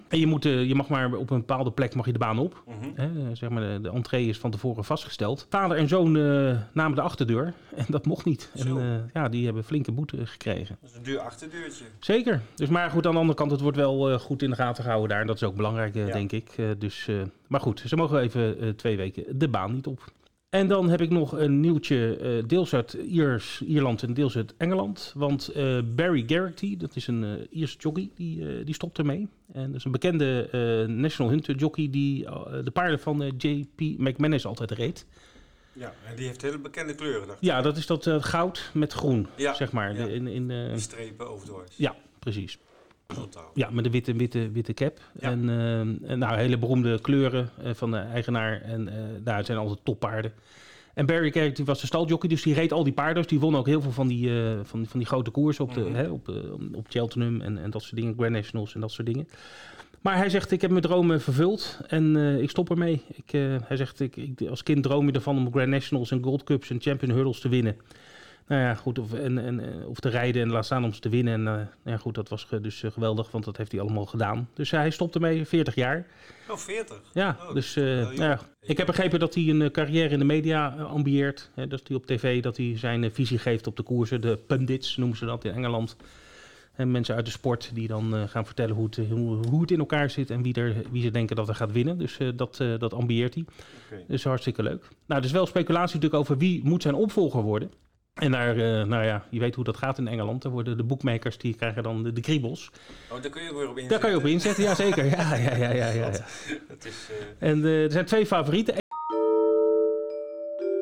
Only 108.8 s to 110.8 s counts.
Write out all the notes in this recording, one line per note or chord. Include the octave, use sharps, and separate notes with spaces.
A#5 D#6
E4 A4 D5
D5
F4 G4 D5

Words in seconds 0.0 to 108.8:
En je, moet, je mag maar op een bepaalde plek mag je de baan op. Mhm. Zeg maar, de, de entree is van tevoren vastgesteld. Vader en zoon namen de achterdeur. En dat mocht niet. En Zo. ja, die hebben flinke boete gekregen. Dat is een duur achterdeurtje. Zeker. Dus maar goed, aan de andere kant, het wordt wel goed in de gaten gehouden daar. En dat is ook belangrijk, denk ik. Dus, eh, maar goed, ze mogen even eh, twee weken de baan niet op. En dan heb ik nog een nieuwtje, eh, deels uit Iers, Ierland en deels uit Engeland. Want Barry Garrity, dat is een eh Ierse jockey, die, die stopt ermee. En dat is een bekende National Hunter jockey die de paarden van J.P. McManus altijd reed. Ja, en die heeft hele bekende kleuren, dacht ik. Ja, dat is dat goud met groen, Ja, zeg maar. ja. In, in, Die strepen overdwars. ja, precies. Totaal. Ja, met een witte, witte, witte cap. Ja. En, eh, en nou, hele beroemde kleuren eh, van de eigenaar. En eh nou, het zijn altijd toppaarden. En Barry Carrick die was de staljockey, dus die reed al die paarden. Dus die won ook heel veel van die, van, van die grote koersen op, de, Mhm. hè, op, op Cheltenham en, en dat soort dingen. Grand Nationals en dat soort dingen. Maar hij zegt, ik heb mijn dromen vervuld en ik stop ermee. Ik, hij zegt, ik, ik, als kind droom je ervan om Grand Nationals en Gold Cups en Champion Hurdles te winnen. Nou ja, goed, of, en, en, eh, of te rijden en laat staan om ze te winnen. En eh, nou ja, goed, dat was dus eh, geweldig, want dat heeft hij allemaal gedaan. Dus hij stopt ermee, 40 jaar. Oh, 40. Ja, Oh, dus nou ja, ik heb begrepen dat hij een carrière in de media ambieert. Hè, dat hij op tv dat hij zijn visie geeft op de koersen. De pundits noemen ze dat in Engeland. En mensen uit de sport die dan gaan vertellen hoe het, hoe, hoe het in elkaar zit en wie, er, wie ze denken dat er gaat winnen. Dus dat, dat ambieert hij. Oké. Dus hartstikke leuk. Nou, er is wel speculatie natuurlijk over wie moet zijn opvolger worden. En daar, eh, nou ja, je weet hoe dat gaat in Engeland. Er worden de boekmakers, die krijgen dan de, de kriebels. Oh, daar kun je ook weer op inzetten. Daar kan je op inzetten, ja zeker. Ja, ja, ja, ja, ja, is, eh, En eh, er zijn twee favorieten.